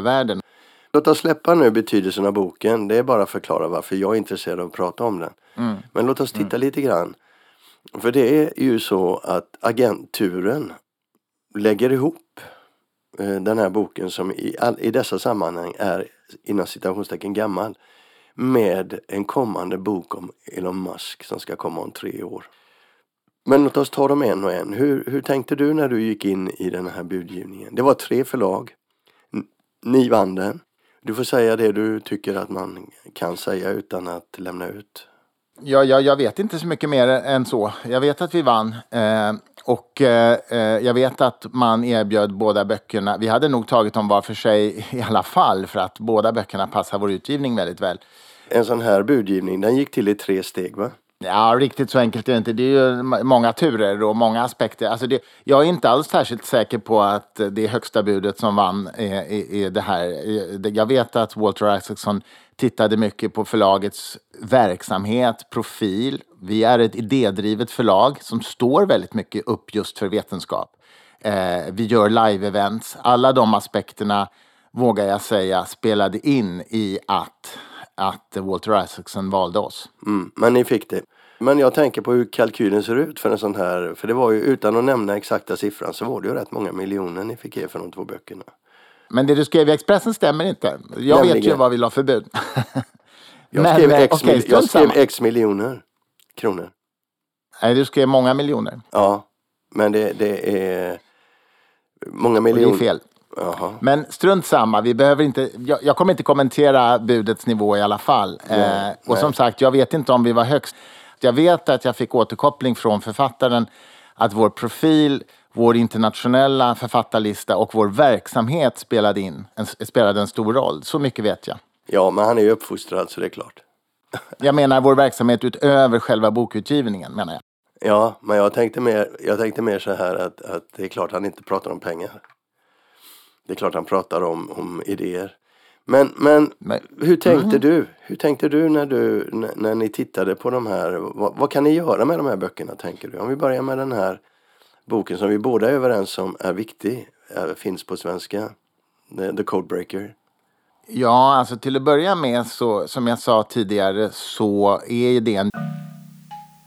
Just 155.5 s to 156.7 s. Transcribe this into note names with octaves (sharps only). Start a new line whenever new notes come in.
D#3 F#3 A3
G#5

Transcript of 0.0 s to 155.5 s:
världen. Låt oss släppa nu betydelsen av boken. Det är bara att förklara varför jag är intresserad av att prata om den. Men låt oss titta lite grann. För det är ju så att agenturen lägger ihop eh, den här boken som i, all, i dessa sammanhang är inom citationstecken gammal med en kommande bok om Elon Musk som ska komma om tre år. Men låt oss ta dem en och en. Hur, hur tänkte du när du gick in i den här budgivningen? Det var tre förlag. Ni vann den. Du får säga det du tycker att man kan säga utan att lämna ut. Ja, ja, jag vet inte så mycket mer än så. Jag vet att vi vann. Eh, och eh, eh, jag vet att man erbjöd båda böckerna. Vi hade nog tagit dem var för sig i alla fall för att båda böckerna passar vår utgivning väldigt väl. En sån här budgivning, den gick till i tre steg va? Ja, riktigt så enkelt är det inte. Det är ju många turer och många aspekter. Alltså det, jag är inte alls särskilt säker på att det högsta budet som vann är, är, är det här. Jag vet att Walter Isaacson tittade mycket på förlagets verksamhet, profil. Vi är ett idédrivet förlag som står väldigt mycket upp just för vetenskap. Eh, vi gör live-events. Alla de aspekterna, vågar jag säga, spelade in i att, att Walter Isaacson valde oss. Mm, men ni fick det. Men jag tänker på hur kalkylen ser ut för en sån här. För det var ju utan att nämna exakta siffran så var det ju rätt många miljoner ni fick ge för de två böckerna. Men det du skrev i Expressen stämmer inte. Jag vet ju Nämligen? vad vi la för bud. Jag Men, skrev, eh, x, okej, mil- strunt jag skrev x miljoner kronor. Nej, du skrev många miljoner. Ja, men det, det är många Och det är miljoner. fel. Jaha. Men strunt samma, vi behöver inte, jag, jag kommer inte kommentera budets nivå i alla fall. Nej, eh, och som sagt, jag vet inte om vi var högst. Jag vet att jag fick återkoppling från författaren att vår profil, vår internationella författarlista och vår verksamhet spelade, in, en, spelade en stor roll. Så mycket vet jag. Ja, men han är ju uppfostrad så det är klart. Jag menar vår verksamhet utöver själva bokutgivningen, menar jag. Ja, men jag tänkte mer, jag tänkte mer så här att, att det är klart han inte pratar om pengar. Det är klart han pratar om, om idéer. Men, men Men- hur tänkte du? Hur tänkte du när, du när, när ni tittade på de här? Vad, vad kan ni göra med de här böckerna tänker du? Om vi börjar med den här boken som vi båda är överens om är viktig. Är, finns på svenska. The, The Codebreaker. Ja, alltså till att börja med så, som jag sa tidigare, så är det en